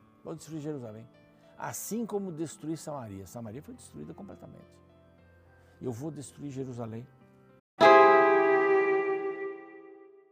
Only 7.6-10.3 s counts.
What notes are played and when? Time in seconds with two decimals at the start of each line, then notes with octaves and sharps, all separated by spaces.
7.81 E4 G4 G#4 C5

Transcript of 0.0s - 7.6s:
Vou destruir Jerusalém. Assim como destruí Samaria. Samaria foi destruída completamente. Eu vou destruir Jerusalém.